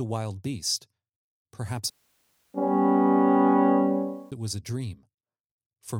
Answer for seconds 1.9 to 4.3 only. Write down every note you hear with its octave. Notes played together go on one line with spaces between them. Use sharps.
G3 B3 C#4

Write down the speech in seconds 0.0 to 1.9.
a wild beast. Perhaps